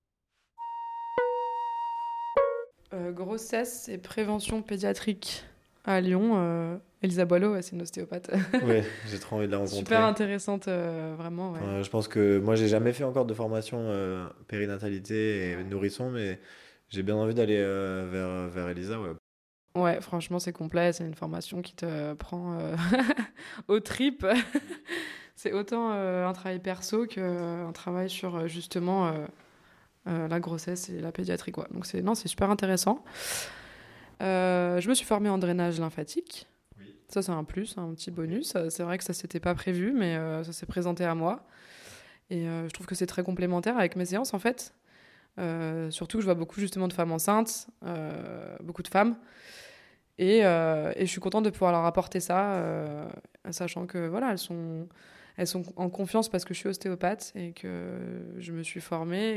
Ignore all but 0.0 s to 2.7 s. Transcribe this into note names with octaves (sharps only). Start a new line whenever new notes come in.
A#5
B4
A#4 B4 C#5 C#6